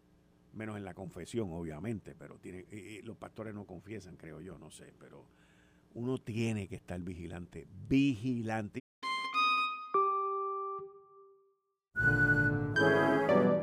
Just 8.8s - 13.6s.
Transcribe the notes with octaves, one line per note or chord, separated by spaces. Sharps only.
C6
D#6
G4 D6
G#1 A#2 D3 F#6
G#1 D3 E3 A3 C#4 E4 G#4 G6
G2 B2 F#3 D5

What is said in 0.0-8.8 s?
Menos en la confesión, obviamente, pero tiene, los pastores no confiesan, creo yo, no sé, pero uno tiene que estar vigilante, vigilante.